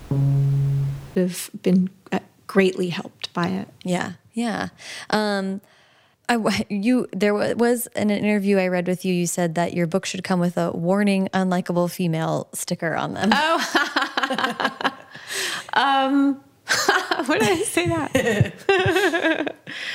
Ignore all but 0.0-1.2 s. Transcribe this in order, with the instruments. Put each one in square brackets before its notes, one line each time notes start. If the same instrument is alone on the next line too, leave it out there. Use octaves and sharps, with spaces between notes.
[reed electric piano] C#3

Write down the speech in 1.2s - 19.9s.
have been uh, greatly helped by it. Yeah, yeah. Um, I, you there was in an interview I read with you. You said that your book should come with a warning, unlikable female sticker on them. Oh. um, Why did I say that?